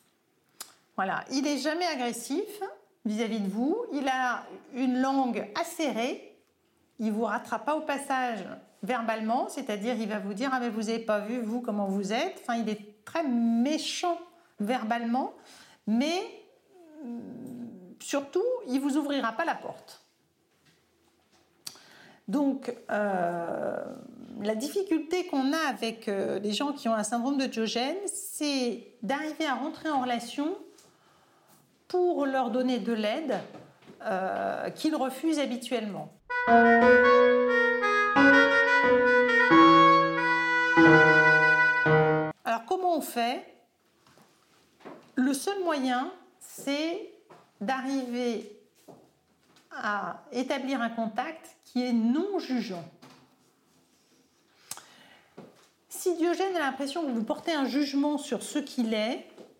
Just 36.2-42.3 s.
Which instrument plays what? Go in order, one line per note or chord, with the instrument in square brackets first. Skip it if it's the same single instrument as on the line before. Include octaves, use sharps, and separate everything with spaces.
[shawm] B4
[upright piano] A#3 [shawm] B4
[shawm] A#4
[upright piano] B3 [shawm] B4
[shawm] C#5
A#4
G#4
[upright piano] C#4 [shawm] B4
[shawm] A#4
A#4
B4
[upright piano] B3
[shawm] B4
A#4
B4
[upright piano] E3 [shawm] C#5
[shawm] B4
[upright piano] E3
D#3
D#3